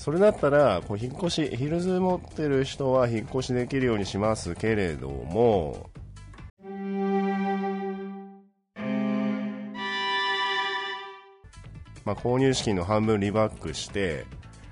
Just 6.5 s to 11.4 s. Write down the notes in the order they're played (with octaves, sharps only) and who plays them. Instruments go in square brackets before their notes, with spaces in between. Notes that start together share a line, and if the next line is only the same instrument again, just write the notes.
[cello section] G3 G4
[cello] C3 G#3
[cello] G4 [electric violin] B5 A6